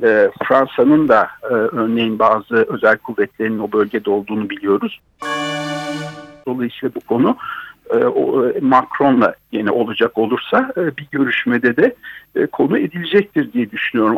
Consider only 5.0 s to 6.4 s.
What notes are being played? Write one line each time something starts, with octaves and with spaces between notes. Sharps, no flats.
D#3 D4 D5 F#5 C#6 G#6